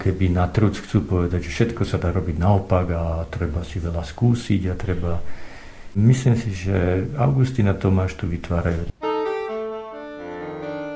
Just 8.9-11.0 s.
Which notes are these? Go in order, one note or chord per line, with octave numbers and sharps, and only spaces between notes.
D#4 A4
G4
A3
A3
D4
F2
D#3
D4